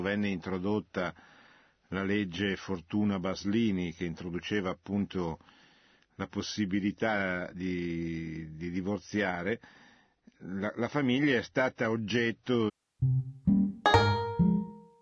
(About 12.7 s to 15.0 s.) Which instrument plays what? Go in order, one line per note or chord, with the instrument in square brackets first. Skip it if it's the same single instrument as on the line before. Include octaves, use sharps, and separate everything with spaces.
[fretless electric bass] C3
G3 A#3 C#4
[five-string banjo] G#4
[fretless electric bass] G#2 [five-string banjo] A#4
[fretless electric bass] F3 G#3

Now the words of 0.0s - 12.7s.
venne introdotta la legge Fortuna Baslini, che introduceva appunto la possibilità di, di divorziare, la, la, famiglia è stata oggetto